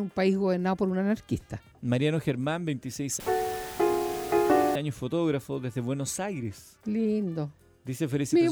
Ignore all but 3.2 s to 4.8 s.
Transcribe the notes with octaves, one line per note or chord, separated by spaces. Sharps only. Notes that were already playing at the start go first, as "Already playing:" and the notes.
F#4 A4
F4 G#4
F4 G#4
D4 F#4